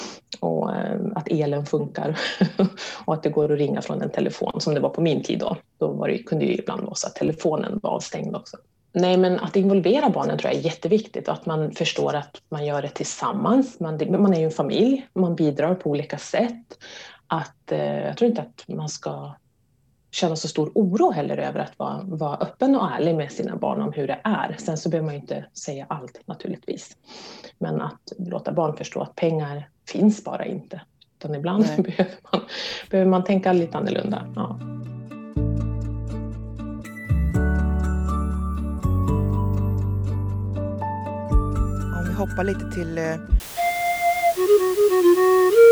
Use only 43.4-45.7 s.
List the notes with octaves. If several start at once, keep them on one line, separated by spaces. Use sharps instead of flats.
F5
F#4
G#4
F#4
G#4
F#4
F4
F#4
G#4
A#4